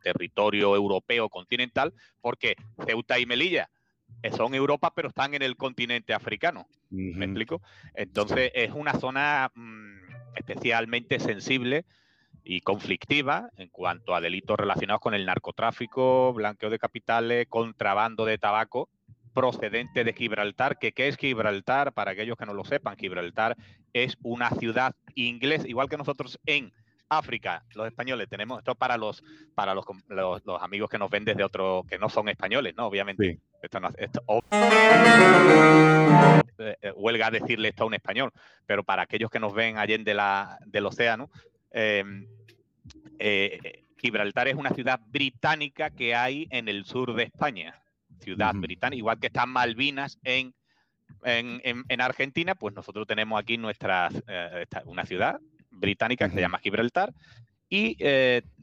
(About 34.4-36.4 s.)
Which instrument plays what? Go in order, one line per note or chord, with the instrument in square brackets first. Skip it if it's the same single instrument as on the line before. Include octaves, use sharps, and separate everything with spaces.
[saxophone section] G#3
A#3
A3
[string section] D3 F3 A3 [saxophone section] A#3
[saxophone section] A#3
F#3
F3
D#3
[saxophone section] D3 [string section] D#3 F#3 A#3 D4
[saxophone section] C#3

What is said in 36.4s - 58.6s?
eh, eh, huelga decirle esto a un español, pero para aquellos que nos ven allá de la, del océano, eh, eh Gibraltar es una ciudad británica que hay en el sur de España. Ciudad británica, igual que están Malvinas en, en, Argentina, pues nosotros tenemos aquí nuestra, eh, una ciudad británica que se llama Gibraltar y eh,